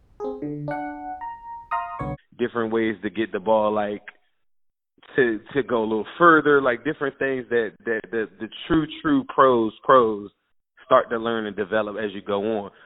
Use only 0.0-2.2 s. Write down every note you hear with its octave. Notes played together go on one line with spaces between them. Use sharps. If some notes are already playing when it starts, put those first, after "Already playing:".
C4 G#4
D3
D4 F#5
A#5
F5 A#5 C6 D#6
C2 D3 B3 C#5 C#6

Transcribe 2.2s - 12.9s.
Different ways to get the ball like to to go a little further. Like different things that that the the true true pros pros start to learn and develop as you go on.